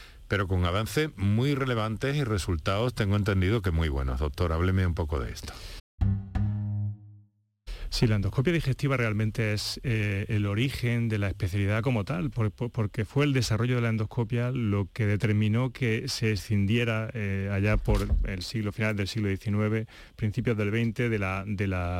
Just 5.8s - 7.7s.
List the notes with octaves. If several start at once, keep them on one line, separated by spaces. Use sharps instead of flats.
G2
G#2